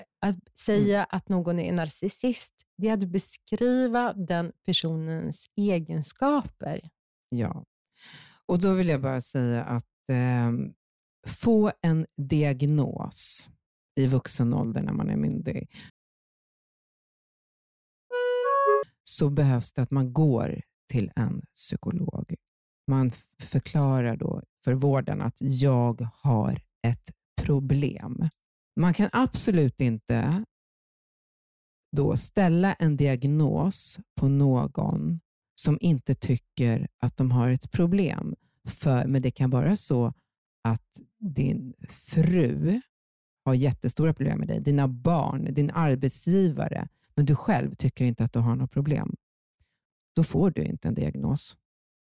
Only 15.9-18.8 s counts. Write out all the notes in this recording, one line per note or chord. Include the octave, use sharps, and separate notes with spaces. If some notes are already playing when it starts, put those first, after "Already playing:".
B4
C#5
G#4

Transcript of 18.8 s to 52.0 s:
så behövs det att man går till en psykolog. Man förklarar då för vården att jag har ett problem. Man kan absolut inte då ställa en diagnos på någon som inte tycker att de har ett problem. För, men det kan vara så att din fru har jättestora problem med dig, dina barn, din arbetsgivare, men du själv tycker inte att du har något problem. Då får du inte en diagnos.